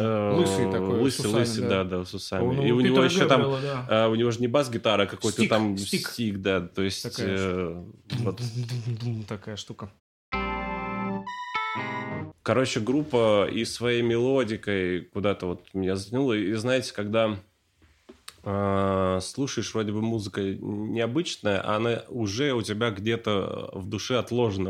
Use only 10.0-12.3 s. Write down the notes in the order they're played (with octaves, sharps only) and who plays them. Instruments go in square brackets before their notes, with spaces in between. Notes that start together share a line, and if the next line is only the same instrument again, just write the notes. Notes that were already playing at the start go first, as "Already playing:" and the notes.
[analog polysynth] A#1 G3 A5 [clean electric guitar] C4
[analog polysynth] B5 A#6
[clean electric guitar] A4
A2 C3 G#3
[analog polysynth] G2 D#3